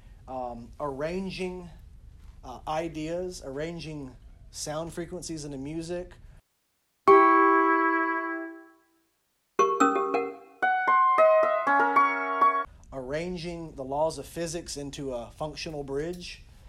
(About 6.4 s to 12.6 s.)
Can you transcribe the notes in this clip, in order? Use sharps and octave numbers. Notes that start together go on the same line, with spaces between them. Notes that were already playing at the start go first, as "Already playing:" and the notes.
E4 G4 C#6
G4 A#4 C#6
C#4 A#4 D#6 E6
G4
A#4 F#5
F#5
C6
D#5
E5
C#4
A#4
C#6
C#6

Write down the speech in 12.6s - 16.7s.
arranging the laws of physics into a functional bridge,